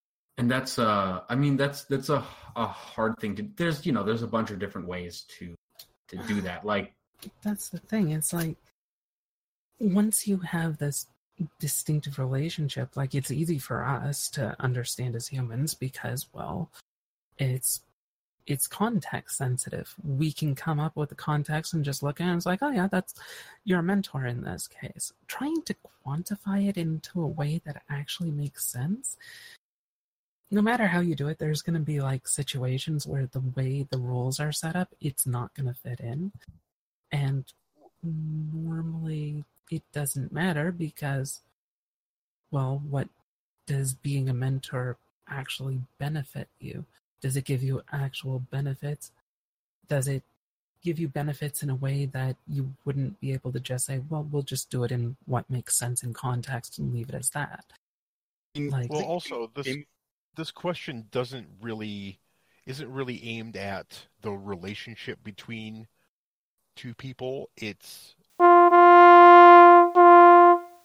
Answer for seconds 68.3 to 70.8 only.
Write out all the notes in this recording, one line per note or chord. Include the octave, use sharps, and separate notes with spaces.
F4
F4
F4